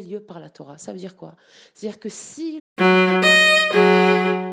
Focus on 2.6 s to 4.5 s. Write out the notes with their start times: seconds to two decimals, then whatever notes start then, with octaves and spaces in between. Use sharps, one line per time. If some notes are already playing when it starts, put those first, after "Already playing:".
2.79 F#3
3.23 D#5
3.73 F#3 G#4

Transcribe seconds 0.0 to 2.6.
lieu par la Torah. Ça veut dire quoi? C'est-à-dire que si